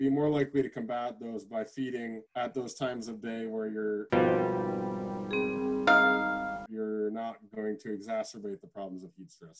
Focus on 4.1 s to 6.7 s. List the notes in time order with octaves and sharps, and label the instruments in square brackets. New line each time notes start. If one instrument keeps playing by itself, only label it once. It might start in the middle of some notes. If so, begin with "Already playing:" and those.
[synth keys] G#1 G3 [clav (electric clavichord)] B2 F3
[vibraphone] C4 G#4
[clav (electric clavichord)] D#4 [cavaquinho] F5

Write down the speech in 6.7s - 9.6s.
you're not going to exacerbate the problems of heat stress.